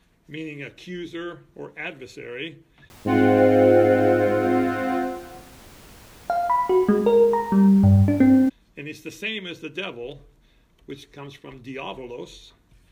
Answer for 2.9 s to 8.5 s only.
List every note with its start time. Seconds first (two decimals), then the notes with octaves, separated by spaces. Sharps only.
3.06 G#2 C4 F4 F#5
6.30 F5
6.50 B5
6.69 F#4
6.89 G#3
7.06 A#4
7.33 A#5
7.52 G3
7.83 G2
8.08 D4
8.20 C4